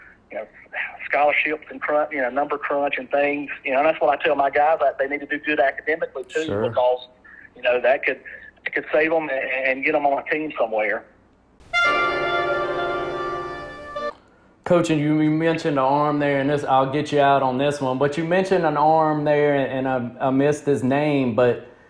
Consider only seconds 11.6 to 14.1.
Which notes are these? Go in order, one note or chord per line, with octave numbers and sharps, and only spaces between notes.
F5
D2 C3 F3 D5
D5
F5
D5
D5
C5
F5
D5
A#3 D4 D5